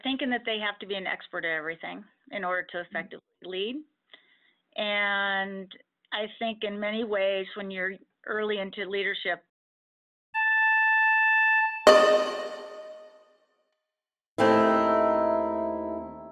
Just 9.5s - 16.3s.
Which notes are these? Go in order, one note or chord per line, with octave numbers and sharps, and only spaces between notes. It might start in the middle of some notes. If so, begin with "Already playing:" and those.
A5
D5 D#5
D#2 A3 C4 D#4 E4